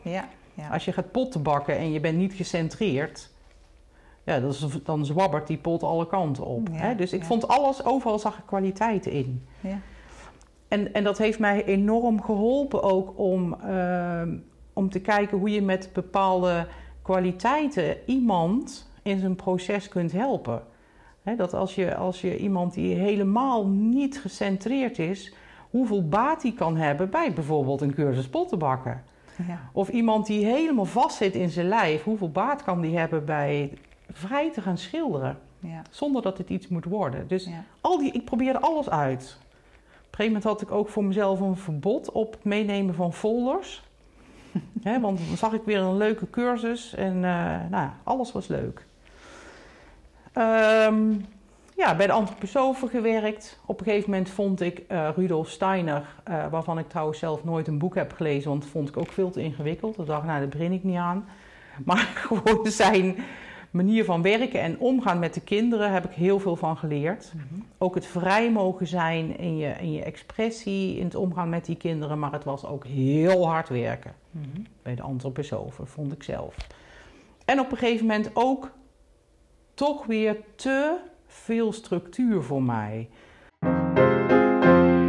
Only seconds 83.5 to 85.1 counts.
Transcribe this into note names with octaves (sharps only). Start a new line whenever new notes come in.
F2 D#3 C4
C3 G#3 F4 C5
G#3 C4 F4 G#4
F2 F3 C4 F4 C5